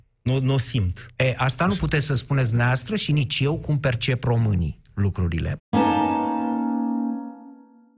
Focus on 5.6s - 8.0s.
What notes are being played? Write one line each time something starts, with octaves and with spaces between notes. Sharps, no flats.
A#3 C#4 D#4 B4 A5